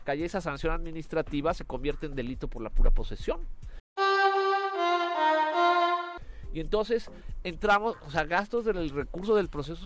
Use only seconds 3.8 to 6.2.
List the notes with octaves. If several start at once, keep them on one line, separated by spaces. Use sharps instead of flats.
G4
G4
F4
D#4
F4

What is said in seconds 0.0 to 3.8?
calle, esa sanción administrativa se convierte en delito por la pura posesión.